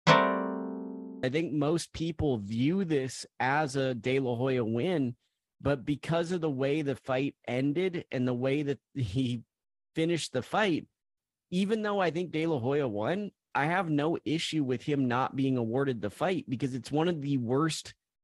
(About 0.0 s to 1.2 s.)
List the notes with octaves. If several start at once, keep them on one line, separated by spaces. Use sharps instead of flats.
G3 A3 C4 F#4 A#4 D5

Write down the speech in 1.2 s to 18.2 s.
I think most people view this as a De La Hoya win but because of the way the fight ended and the way that he finished the fight, even though I think De La Hoya won, I have no issue with him not being awarded the fight because it's one of the worst